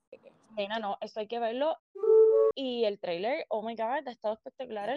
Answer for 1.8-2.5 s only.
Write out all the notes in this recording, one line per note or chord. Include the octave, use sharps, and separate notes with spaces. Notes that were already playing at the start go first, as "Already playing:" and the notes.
G4
A4
C#5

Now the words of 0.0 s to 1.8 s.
Nena, no, esto hay que verlo.